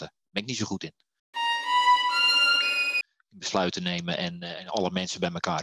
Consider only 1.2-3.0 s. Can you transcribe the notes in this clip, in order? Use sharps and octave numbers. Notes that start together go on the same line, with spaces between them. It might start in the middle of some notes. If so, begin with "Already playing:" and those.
A#5
B5
F6
D#7